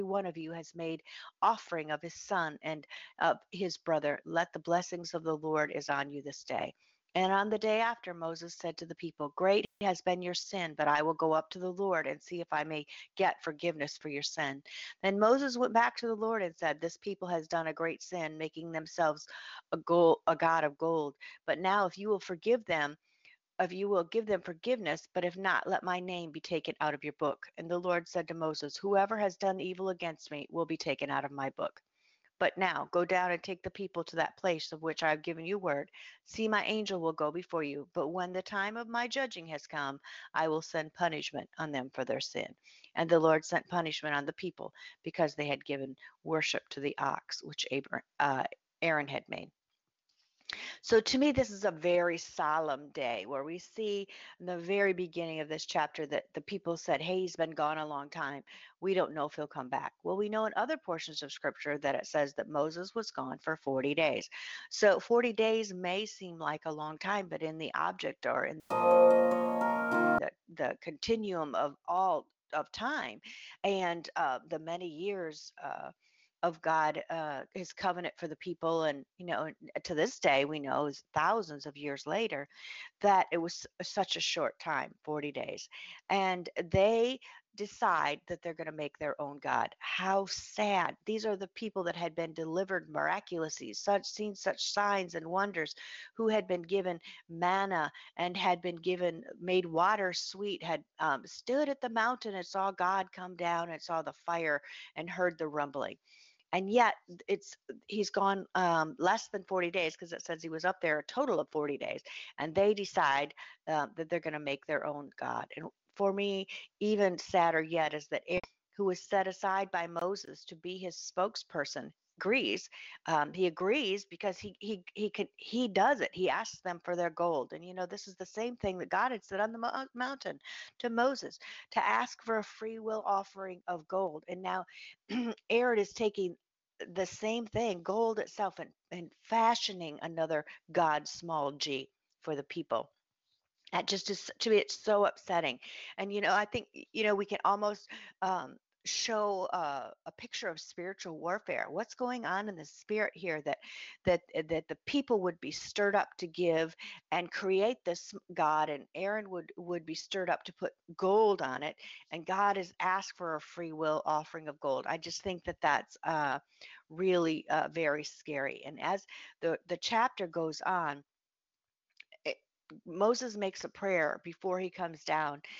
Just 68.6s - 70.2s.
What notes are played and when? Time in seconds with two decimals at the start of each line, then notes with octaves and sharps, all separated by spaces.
68.70 A#2 F3 A#3 D#5
68.91 C#5
69.10 D#5
69.31 C#5
69.61 A#4
69.91 D#3 A#3 F4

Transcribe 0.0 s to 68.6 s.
one of you has made offering of his son and of his brother. Let the blessings of the Lord is on you this day. And on the day after, Moses said to the people, Great has been your sin, but I will go up to the Lord and see if I may get forgiveness for your sin. Then Moses went back to the Lord and said, This people has done a great sin, making themselves a, gold, a God of gold. But now, if you will forgive them, if you will give them forgiveness, but if not, let my name be taken out of your book. And the Lord said to Moses, Whoever has done evil against me will be taken out of my book. But now go down and take the people to that place of which I have given you word. See, my angel will go before you. But when the time of my judging has come, I will send punishment on them for their sin. And the Lord sent punishment on the people because they had given worship to the ox which uh, Aaron had made. So to me, this is a very solemn day where we see in the very beginning of this chapter that the people said, Hey, he's been gone a long time. We don't know if he'll come back. Well, we know in other portions of scripture that it says that Moses was gone for 40 days. So 40 days may seem like a long time, but in the object or in